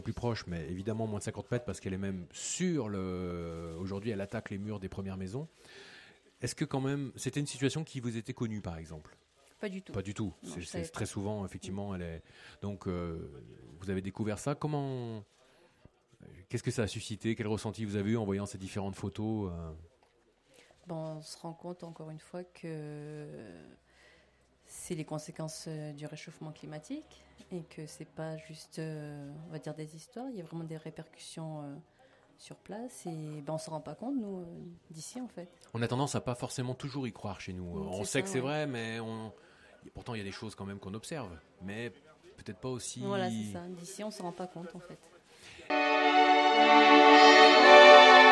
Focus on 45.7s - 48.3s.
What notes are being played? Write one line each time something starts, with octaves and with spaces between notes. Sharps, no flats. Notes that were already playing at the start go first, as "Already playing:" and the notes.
Already playing: D4 F#4 A4 D#5
F#5
A3 D4 F#4 A4
D#5
C4 F#4 A4 D5